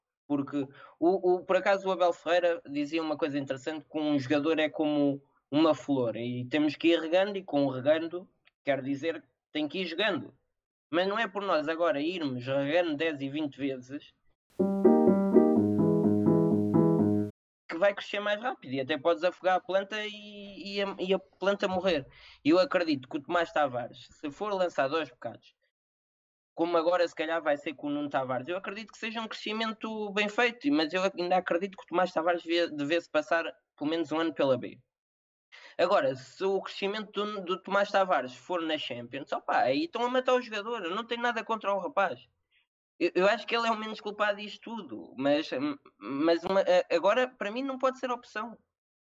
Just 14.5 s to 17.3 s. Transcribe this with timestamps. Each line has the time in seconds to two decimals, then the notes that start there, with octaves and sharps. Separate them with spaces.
14.59 G3
14.84 A#3 D#4 G4
15.07 G3
15.32 A#3 D#4 G4
15.56 G#2
15.78 E3 G#3
16.03 G#2
16.26 E3 G#3
16.50 G#2
16.74 E3 G#3
16.99 G#2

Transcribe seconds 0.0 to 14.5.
Porque o, o, por acaso o Abel Ferreira dizia uma coisa interessante: que um jogador é como uma flor e temos que ir regando, e com regando quer dizer tem que ir jogando. Mas não é por nós agora irmos regando 10 e 20 vezes